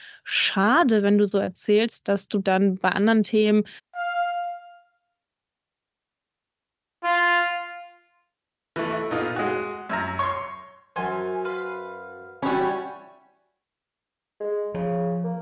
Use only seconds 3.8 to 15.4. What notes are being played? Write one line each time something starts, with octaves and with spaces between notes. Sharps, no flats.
F5
F4
E3 A3
A3 E4
A#2 B3 D#4 F4
G#3 F#4
F#2 E5 A#5
C#5 C6
F#2 C5 G#5
B4 F5 C6
G3 C#4 E4 F#4 C#5
G#3
C#3 F3
A#3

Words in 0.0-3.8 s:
schade, wenn du so erzählst, dass du dann bei anderen Themen